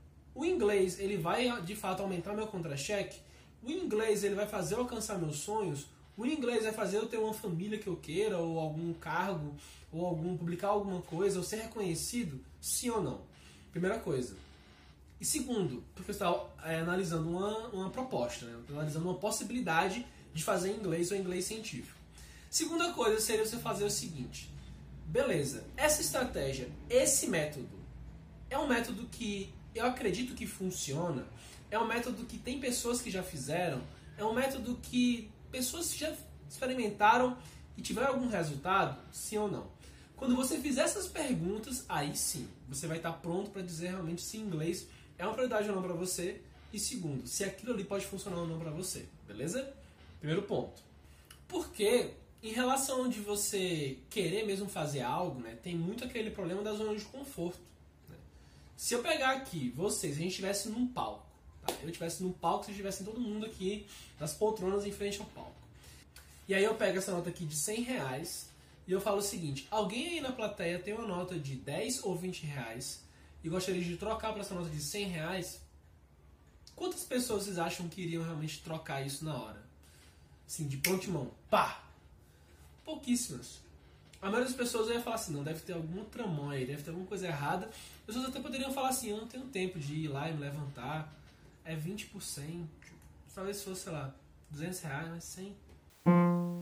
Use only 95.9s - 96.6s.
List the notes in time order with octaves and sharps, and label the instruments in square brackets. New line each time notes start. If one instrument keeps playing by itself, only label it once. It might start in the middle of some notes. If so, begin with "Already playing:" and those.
[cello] F3